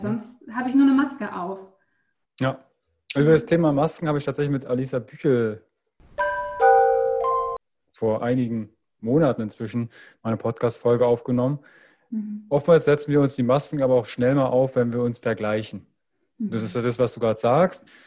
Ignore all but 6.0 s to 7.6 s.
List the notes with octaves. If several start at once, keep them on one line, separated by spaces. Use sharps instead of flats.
D5 B5 G6
A#4 C5 G5 D#6 F#6
F5 C6